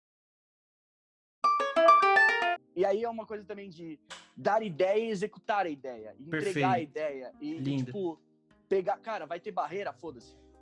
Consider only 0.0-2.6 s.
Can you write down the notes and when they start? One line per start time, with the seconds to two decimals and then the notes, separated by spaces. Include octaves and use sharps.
1.44 D6
1.60 C#5
1.76 E4
1.88 D6
2.02 G4
2.16 A5
2.29 A#4
2.42 F4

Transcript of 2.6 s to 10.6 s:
e aí é uma coisa também de dar ideia e executar a ideia, entregar Perfeito. a ideia. E, e, tipo, pegar, cara, vai ter barreira, foda-se.